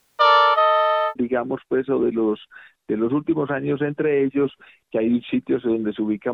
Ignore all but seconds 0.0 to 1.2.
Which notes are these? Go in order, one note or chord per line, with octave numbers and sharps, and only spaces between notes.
A4 A#4 D5
A4 D#5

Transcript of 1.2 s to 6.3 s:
digamos, pues, o de los de los últimos años entre ellos, que hay sitios donde se ubica